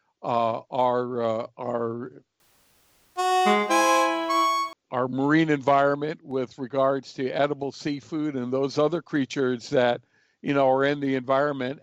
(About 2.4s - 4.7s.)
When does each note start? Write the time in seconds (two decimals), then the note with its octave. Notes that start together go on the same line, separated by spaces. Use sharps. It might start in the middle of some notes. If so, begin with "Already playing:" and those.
3.18 F#4
3.46 G#3
3.70 E4 C5 G#5
4.29 C#6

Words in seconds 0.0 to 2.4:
uh, our uh, our